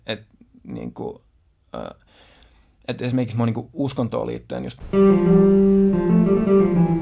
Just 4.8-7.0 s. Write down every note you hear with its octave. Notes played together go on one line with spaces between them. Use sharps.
G3
F3
G3
F3
A3
G3
A3
G3
F3
E3